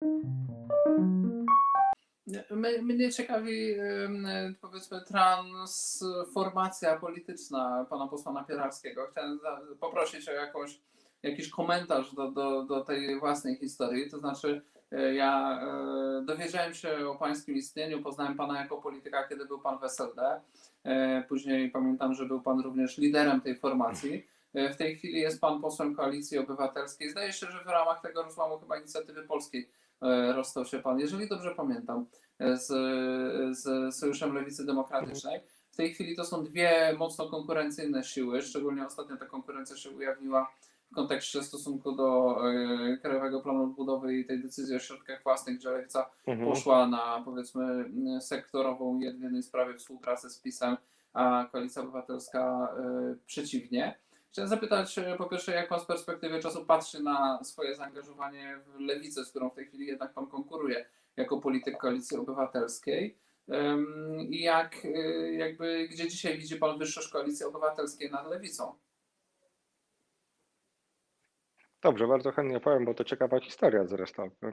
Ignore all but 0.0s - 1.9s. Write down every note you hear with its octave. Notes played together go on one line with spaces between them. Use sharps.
D#4
C3
A#2
D5
D#4
F#3
A#3
C#6
G5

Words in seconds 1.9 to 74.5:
My, mnie ciekawi powiedzmy transformacja polityczna pana posła Napieralskiego. Chciałem poprosić o jakąś, jakiś komentarz do, do, do tej własnej historii. To znaczy e, ja e, dowiedziałem się o pańskim istnieniu, poznałem pana jako polityka, kiedy był pan w SLD. E, Później pamiętam, że był pan również liderem tej formacji. W tej chwili jest pan posłem Koalicji Obywatelskiej. Zdaje się, że w ramach tego rozłamu chyba inicjatywy polskiej rozstał się pan, jeżeli dobrze pamiętam, z, z Sojuszem Lewicy Demokratycznej. W tej chwili to są dwie mocno konkurencyjne siły, szczególnie ostatnio ta konkurencja się ujawniła w kontekście stosunku do e, Krajowego Planu Odbudowy i tej decyzji o środkach własnych, gdzie Lewica Mhm. poszła na powiedzmy sektorową jednej sprawie współpracę z PiSem, a Koalicja Obywatelska e, przeciwnie. Chciałem zapytać e, po pierwsze, jak pan z perspektywy czasu patrzy na swoje zaangażowanie w lewicę, z którą w tej chwili jednak pan konkuruje jako polityk Koalicji Obywatelskiej. I jak, jakby, gdzie dzisiaj widzi pan wyższość Koalicji Obywatelskiej nad lewicą? Dobrze, bardzo chętnie powiem, bo to ciekawa historia zresztą,